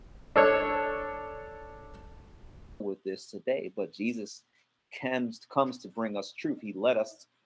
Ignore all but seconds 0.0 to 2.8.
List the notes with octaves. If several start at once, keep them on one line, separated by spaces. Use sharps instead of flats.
D4 A4 C#5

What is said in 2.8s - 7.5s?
with this today, but Jesus comes comes to bring us truth. He led us